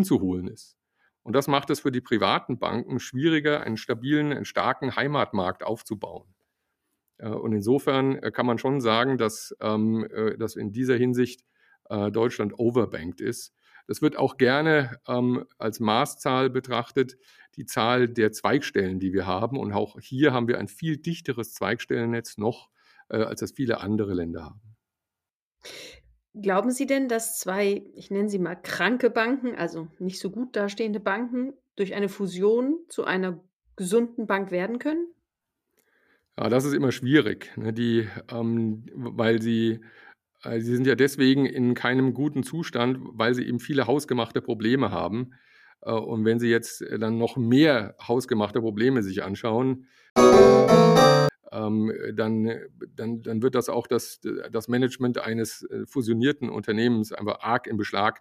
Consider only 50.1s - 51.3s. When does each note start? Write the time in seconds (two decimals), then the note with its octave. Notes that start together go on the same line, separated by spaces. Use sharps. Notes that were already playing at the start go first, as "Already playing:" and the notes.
50.17 B2 B3 D#4 G#4 C#5 D#6
50.32 C3 G3 A3 B3
50.68 E3 A3 A#3 A4
50.96 D3 C4 G#4 C5 A#5 D6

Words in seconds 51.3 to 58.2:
ähm, dann, dann, dann wird das auch das, das Management eines äh, fusionierten Unternehmens einfach arg in Beschlag